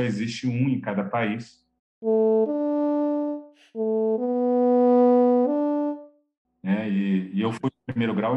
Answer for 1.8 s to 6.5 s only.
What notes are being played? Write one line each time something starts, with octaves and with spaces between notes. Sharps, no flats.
A3
D4
A3
B3
D4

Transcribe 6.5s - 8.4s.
né? E, e, eu fui primeiro grau